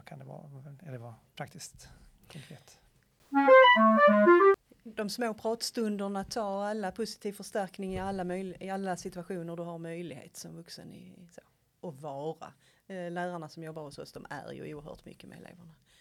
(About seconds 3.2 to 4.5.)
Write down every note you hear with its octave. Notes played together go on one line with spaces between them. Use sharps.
C#4
C5
B5
A3
D5
G#3
F4
G4